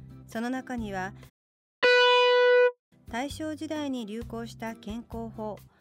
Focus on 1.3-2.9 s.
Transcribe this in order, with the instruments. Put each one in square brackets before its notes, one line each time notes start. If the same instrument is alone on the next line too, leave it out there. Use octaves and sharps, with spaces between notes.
[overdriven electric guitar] B4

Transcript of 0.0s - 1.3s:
その中には